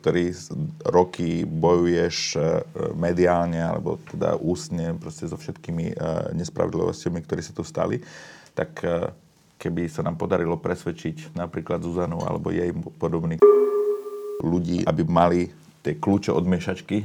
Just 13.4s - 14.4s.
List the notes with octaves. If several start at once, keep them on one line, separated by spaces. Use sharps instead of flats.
G#4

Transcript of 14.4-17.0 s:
ľudí, aby mali tie kľúče od miešačky,